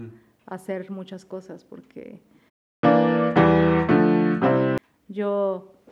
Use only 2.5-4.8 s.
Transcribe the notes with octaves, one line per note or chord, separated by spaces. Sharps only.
E3 A#3 D4
E2 E3 G3
D3 F3 A3
C3 G3 C4 E4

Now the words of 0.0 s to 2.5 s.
a hacer muchas cosas, porque